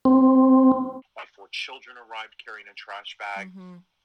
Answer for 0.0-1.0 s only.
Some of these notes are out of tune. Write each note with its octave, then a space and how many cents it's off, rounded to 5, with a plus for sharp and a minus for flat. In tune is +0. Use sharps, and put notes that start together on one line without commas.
C4 +0